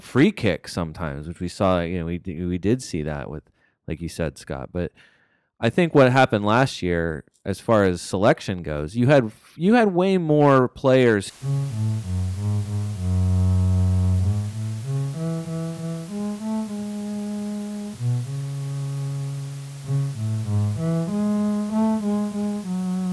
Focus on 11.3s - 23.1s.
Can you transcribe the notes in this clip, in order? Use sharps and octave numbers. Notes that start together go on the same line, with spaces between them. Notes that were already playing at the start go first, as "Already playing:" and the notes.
C#3
A2
F#2
G#2
G#2
F#2
G#2
A2
C#3
E3
E3
E3
G#3
A3
G#3
B2
C#3
C#3
A2
G#2
E3
G#3
A3
G#3
G#3
F#3